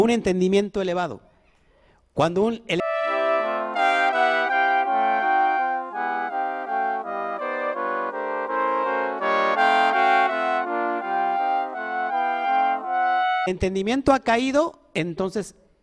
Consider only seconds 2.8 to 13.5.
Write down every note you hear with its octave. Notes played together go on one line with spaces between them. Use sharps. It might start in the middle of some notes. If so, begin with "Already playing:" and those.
Already playing: D5 E5
C4 E4 G4
A3 C4 F4
C4 D#4 G4 F5 G5
B3 E4 G4 E5 F#5
C4 E4 G4 F5 G5
A3 C#4 F4 F5 G5
C4 D#4 F#4
C4 F4
G#3 B3 E4 G4 F#5 G#5
C4 D#4 G4 F5 G5
A3 C#4 F#4 F5 G5
G3 B3 E4 G4 D#5 F5
B3 D#4 G4 C5 D5
G3 B3 D4 F4 B4 C#5
A3 D4 G4 A#4 C5
A3 C#4 E4 A#4 C5
A3 C#4 F#4
G3 A#3 D4 F4 C#5 D#5
A3 C4 D#4 F5 G5
A3 C#4 F#4 F5 G5
A3 C4 F4 E5 F#5
A#3 D4 F4
G3 C4 F4 F5 G5
C4 D#4 G4
A3 C4 F4 E5 F#5
B3 E4 G4 F5 G5
A3 C4 D#4
C4 F4 E5 F#5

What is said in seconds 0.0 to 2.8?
un entendimiento elevado. Cuando el